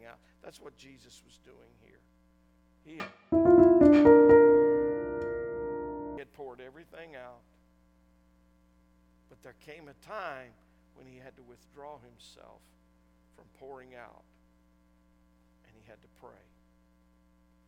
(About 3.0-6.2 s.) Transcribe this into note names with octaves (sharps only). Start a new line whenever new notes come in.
E4
F4
E4
D4
A#4
A#4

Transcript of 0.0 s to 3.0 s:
out. That's what Jesus was doing here. He